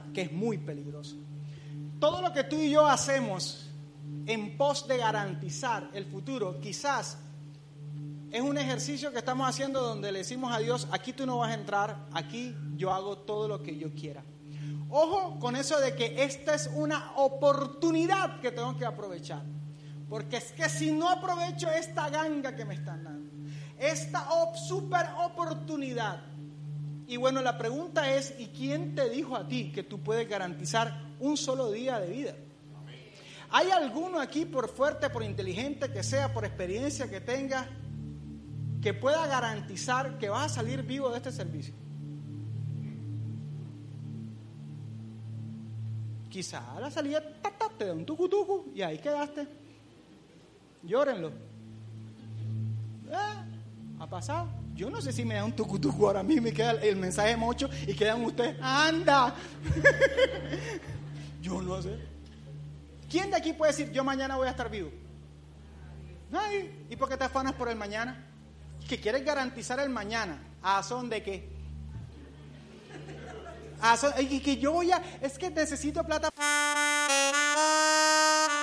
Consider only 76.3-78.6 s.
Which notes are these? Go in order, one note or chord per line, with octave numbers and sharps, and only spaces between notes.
D4
D4
C#4
D4
D#4
D4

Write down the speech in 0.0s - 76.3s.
que es muy peligrosa. Todo lo que tú y yo hacemos en pos de garantizar el futuro, quizás es un ejercicio que estamos haciendo donde le decimos a Dios, aquí tú no vas a entrar, aquí yo hago todo lo que yo quiera. Ojo con eso de que esta es una oportunidad que tengo que aprovechar. Porque es que si no aprovecho esta ganga que me están dando, esta super oportunidad, y bueno, la pregunta es, ¿y quién te dijo a ti que tú puedes garantizar un solo día de vida? ¿Hay alguno aquí, por fuerte, por inteligente que sea, por experiencia que tenga, que pueda garantizar que vas a salir vivo de este servicio? Quizá a la salida te da un tucutucu y ahí quedaste. Llórenlo. ¿Eh? ¿Ha pasado? Yo no sé si me da un tucutucu ahora mismo y queda el mensaje mocho y quedan ustedes, anda. yo no sé. ¿Quién de aquí puede decir, yo mañana voy a estar vivo? Nadie. ¿Y por qué te afanas por el mañana? Que quieres garantizar el mañana. ¿A son de qué? ¿A son, y que yo voy a, es que necesito plata